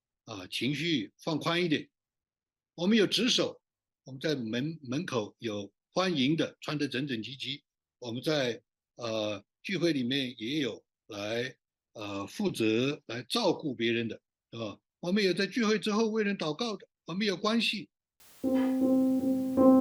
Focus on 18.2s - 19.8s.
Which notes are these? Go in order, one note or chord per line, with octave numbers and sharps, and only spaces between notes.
C4
C4
C4
C4